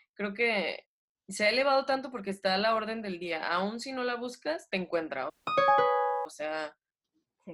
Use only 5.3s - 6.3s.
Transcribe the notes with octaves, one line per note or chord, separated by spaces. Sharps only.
D#6
C#5
G#5
B4